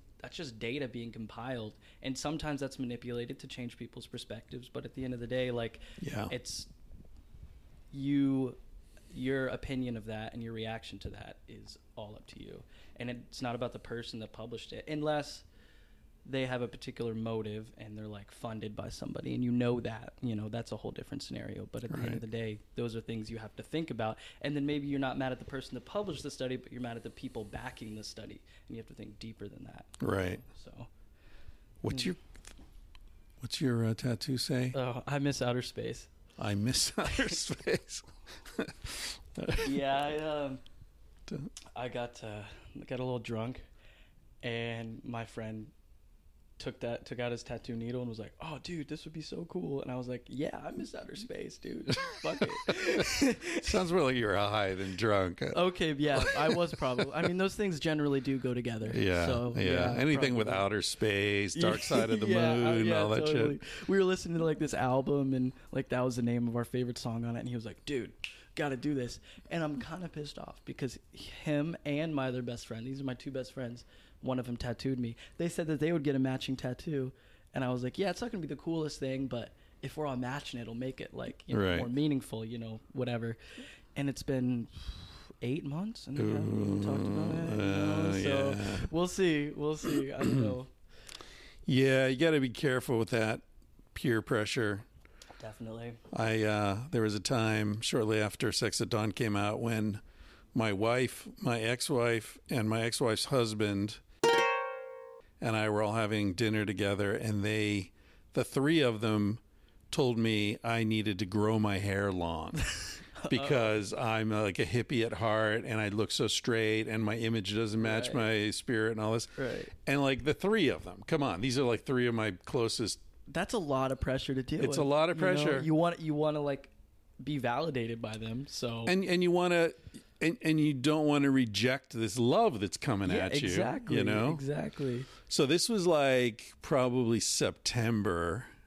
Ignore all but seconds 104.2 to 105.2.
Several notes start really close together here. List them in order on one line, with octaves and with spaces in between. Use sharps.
A#4 G5 C#5 C5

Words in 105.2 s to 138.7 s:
and I were all having dinner together, and they, the three of them, told me I needed to grow my hair long. Because I'm uh, like a hippie at heart, and I look so straight, and my image doesn't match Right. my spirit, and all this. Right. And like the three of them, come on, these are like three of my closest That's a lot of pressure to deal with. It's a lot of you know? pressure. You want you want to like be validated by them. So and and you want to and, and you don't want to reject this love that's coming yeah, at you exactly. you know exactly. so this was like probably september